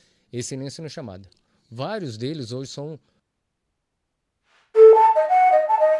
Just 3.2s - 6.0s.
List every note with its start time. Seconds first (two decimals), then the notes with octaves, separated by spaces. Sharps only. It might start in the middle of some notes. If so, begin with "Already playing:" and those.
4.76 A4
4.95 A5
5.16 D#5
5.29 F#5
5.52 D#5
5.69 A5
5.80 D#5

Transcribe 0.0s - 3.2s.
excelência no chamado. Vários deles hoje são